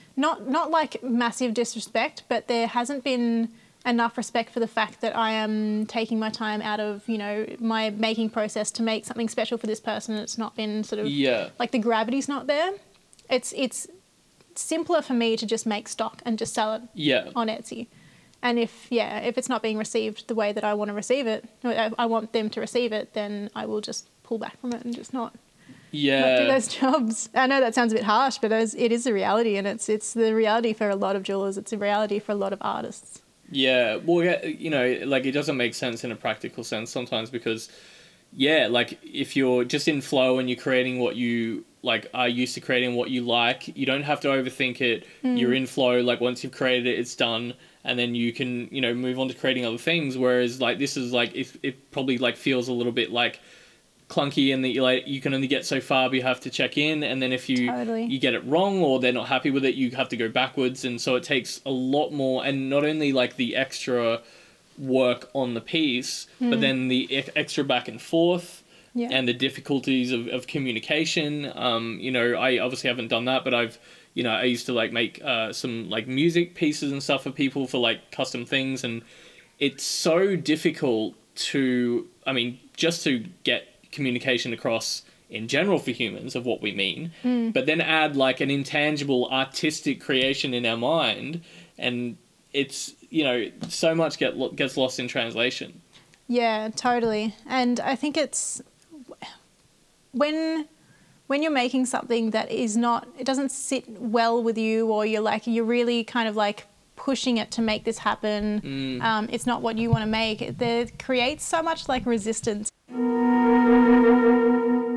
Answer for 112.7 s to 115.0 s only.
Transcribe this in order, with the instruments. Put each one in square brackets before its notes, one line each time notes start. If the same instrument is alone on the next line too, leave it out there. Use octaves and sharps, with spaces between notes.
[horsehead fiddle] B3 A#4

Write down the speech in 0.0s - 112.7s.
not not like massive disrespect, but there hasn't been enough respect for the fact that I am taking my time out of you know my making process to make something special for this person. It's not been sort of Yeah. like the gravity's not there. It's it's simpler for me to just make stock and just sell it Yeah. on Etsy. And if yeah, if it's not being received the way that I want to receive it, I I want them to receive it, then I will just pull back from it and just not, not do those jobs. I know that sounds a bit harsh, but it is, it is a reality, and it's it's the reality for a lot of jewelers. It's a reality for a lot of artists. Yeah, well, you know, like it doesn't make sense in a practical sense sometimes because, yeah, like if you're just in flow and you're creating what you like are used to creating what you like, you don't have to overthink it. Mm. You're in flow. Like once you've created it, it's done, and then you can you know move on to creating other things. Whereas like this is like it, it probably like feels a little bit like clunky and that you like you can only get so far but you have to check in and then if you Totally. you get it wrong or they're not happy with it you have to go backwards and so it takes a lot more and not only like the extra work on the piece but then the e- extra back and forth Yeah. and the difficulties of, of communication um you know i obviously haven't done that but i've you know i used to like make uh, some like music pieces and stuff for people for like custom things and it's so difficult to i mean just to get communication across in general for humans of what we mean but then add like an intangible artistic creation in our mind and it's you know so much get lo- gets lost in translation Yeah, totally. And I think it's when when you're making something that is not it doesn't sit well with you or you're like you're really kind of like pushing it to make this happen um, it's not what you want to make it there creates so much like resistance